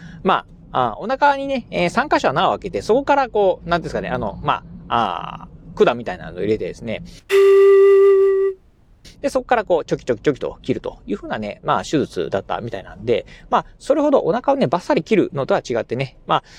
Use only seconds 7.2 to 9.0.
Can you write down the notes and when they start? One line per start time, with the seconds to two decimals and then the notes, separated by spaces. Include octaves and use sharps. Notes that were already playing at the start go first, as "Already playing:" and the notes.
7.31 G4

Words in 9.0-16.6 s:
で、そこからこう、ちょきちょきちょきと切るというふうなね、まあ、手術だったみたいなんで、まあ、それほどお腹をね、バッサリ切るのとは違ってね、まあ、